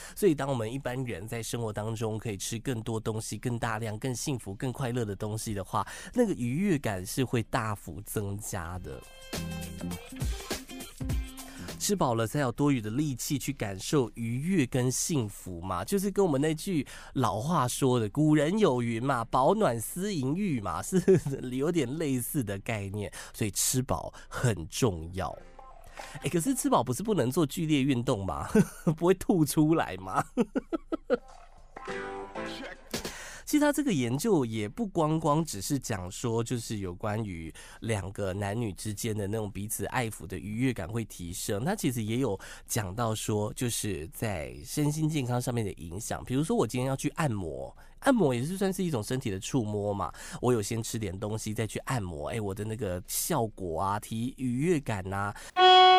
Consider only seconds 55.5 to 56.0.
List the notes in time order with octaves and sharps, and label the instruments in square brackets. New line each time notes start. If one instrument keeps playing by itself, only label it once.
[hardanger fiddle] F#4